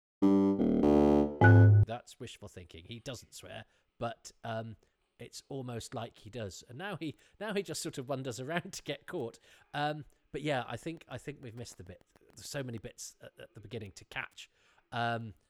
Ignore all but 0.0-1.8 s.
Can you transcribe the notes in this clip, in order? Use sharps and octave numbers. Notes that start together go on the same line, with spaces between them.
G2
D#1
D2
F2 G#2 F#6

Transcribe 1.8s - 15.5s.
That's wishful thinking. He doesn't swear, but um, it's almost like he does. And now he now he just sort of wanders around to get caught. Um, but yeah, I think I think we've missed the bit. There's so many bits at, at the beginning to catch. Um,